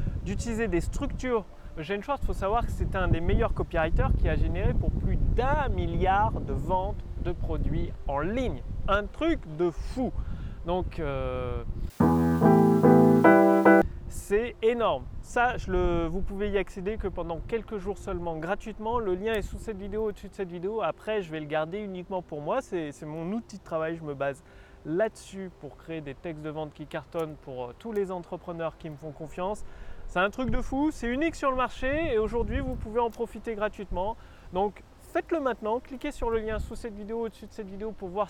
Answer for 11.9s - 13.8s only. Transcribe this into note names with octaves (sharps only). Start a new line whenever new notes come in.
E2 E3 B3
A2 E3 B3 G4
A2 E3 B3 G4
G3 E4 B4
G3 E4 B4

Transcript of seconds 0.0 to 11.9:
d'utiliser des structures. Eugene Schwartz, il faut savoir que c'est un des meilleurs copywriters qui a généré pour plus d'un milliard de ventes de produits en ligne. Un truc de fou. Donc euh,